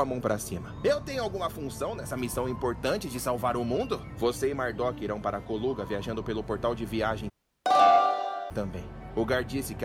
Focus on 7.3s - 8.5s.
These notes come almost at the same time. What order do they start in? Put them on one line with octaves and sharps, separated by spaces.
F#5 G4 D5 F5